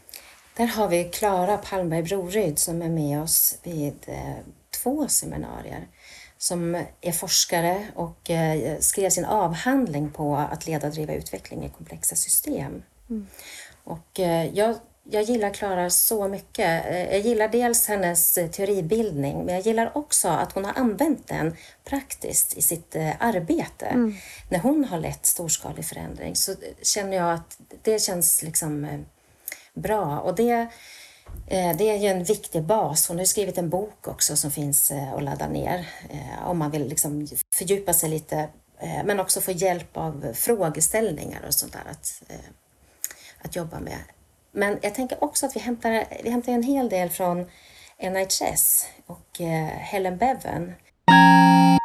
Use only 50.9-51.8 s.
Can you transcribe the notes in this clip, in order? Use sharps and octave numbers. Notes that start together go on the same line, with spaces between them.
F3 C#4 G5 A#5 G#6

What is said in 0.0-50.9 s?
Där har vi Klara Palmberg Broryd som är med oss vid eh, två seminarier som är forskare och eh, skrev sin avhandling på att leda och driva utveckling i komplexa system. Mm. Och eh, jag, jag gillar Klara så mycket. Eh, jag gillar dels hennes eh, teoribildning, men jag gillar också att hon har använt den praktiskt i sitt arbete. Mm. När hon har lett storskalig förändring så känner jag att det känns liksom bra. Och det, det är ju en viktig bas. Hon har skrivit en bok också som finns att ladda ner om man vill liksom fördjupa sig lite men också få hjälp av frågeställningar och sånt där. Att, att jobba med. Men jag tänker också att vi hämtar, vi hämtar en hel del från NHS och eh, Helen Bevan,